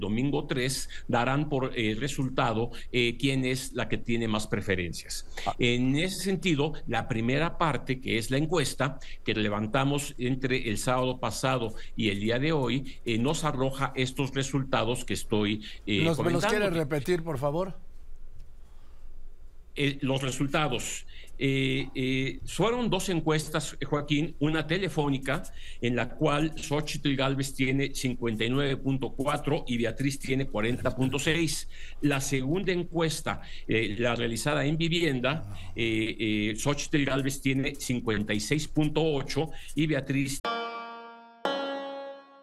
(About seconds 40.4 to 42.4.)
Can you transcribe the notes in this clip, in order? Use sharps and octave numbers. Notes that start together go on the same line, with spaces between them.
A#3
C#4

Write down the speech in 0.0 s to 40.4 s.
domingo 3 darán por eh, resultado eh, quién es la que tiene más preferencias. Ah. En ese sentido, la primera parte, que es la encuesta que levantamos entre el sábado pasado y el día de hoy, eh, nos arroja estos resultados que estoy eh, ¿Nos, ¿Me los quiere repetir, por favor? Eh, los resultados. Eh, eh, fueron dos encuestas, Joaquín, una telefónica en la cual Xochitl Galvez tiene 59.4 y Beatriz tiene 40.6. La segunda encuesta, la realizada en vivienda, eh, Xochitl Galvez tiene 56.8 y Beatriz